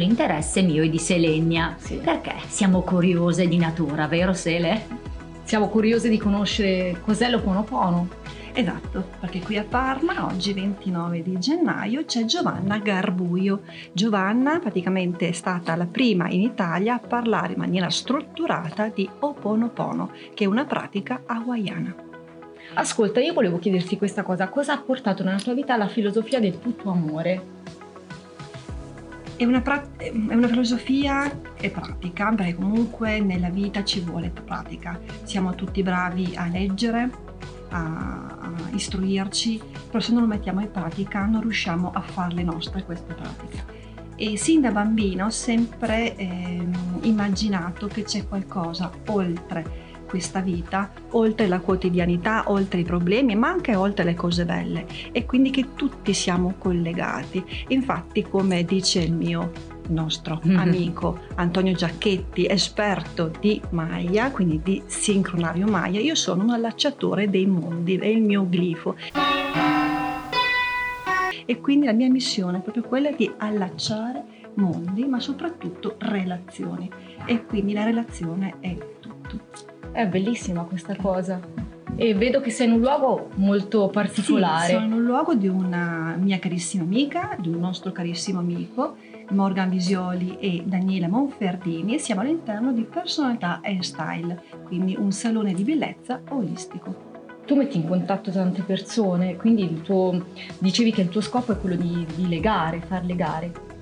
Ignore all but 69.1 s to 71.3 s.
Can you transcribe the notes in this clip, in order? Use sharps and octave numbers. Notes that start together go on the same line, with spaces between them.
C#4 D4 F#4
D3 B3 C4
B4
F#4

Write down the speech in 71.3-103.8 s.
e quindi la mia missione è proprio quella di allacciare mondi, ma soprattutto relazioni e quindi la relazione è tutto. È bellissima questa cosa. E vedo che sei in un luogo molto particolare. Sì, sono in un luogo di una mia carissima amica, di un nostro carissimo amico Morgan Visioli e Daniela Monferdini e siamo all'interno di Personalità e Style, quindi un salone di bellezza olistico. Tu metti in contatto tante persone, quindi tuo, dicevi che il tuo scopo è quello di, di legare, far legare.